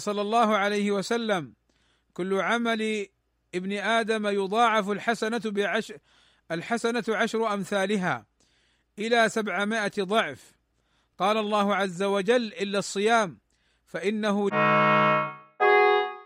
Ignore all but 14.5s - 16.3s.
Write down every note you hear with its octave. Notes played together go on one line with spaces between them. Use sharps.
B2 D3 G#3 C#4 D#4
B3 F#4 G#4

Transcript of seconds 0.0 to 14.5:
صلى الله عليه وسلم كل عمل ابن آدم يضاعف الحسنة بعشر الحسنة عشر أمثالها إلى سبعمائة ضعف. قال الله عز وجل إلا الصيام فإنه